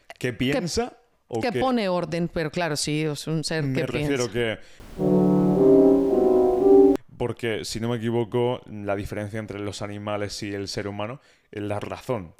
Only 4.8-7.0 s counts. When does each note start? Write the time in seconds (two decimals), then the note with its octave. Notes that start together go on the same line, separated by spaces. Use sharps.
4.99 D3 E3 F#3
5.56 C4 C#4 D#4 E4 G4
6.10 G3 B3 C4 D#4 F4 F#4
6.60 D3 C#4 G4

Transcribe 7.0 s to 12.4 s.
porque si no me equivoco, la diferencia entre los animales y el ser humano es la razón.